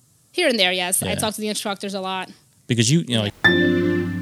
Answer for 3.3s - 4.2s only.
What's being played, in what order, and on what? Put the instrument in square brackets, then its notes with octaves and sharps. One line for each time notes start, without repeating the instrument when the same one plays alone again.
[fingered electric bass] G2 F3 F#3 [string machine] C4 D4 [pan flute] F4 [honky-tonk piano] A6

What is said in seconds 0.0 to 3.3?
Here and there, yes. I talk to the instructors a lot. Because you, you know, Yeah.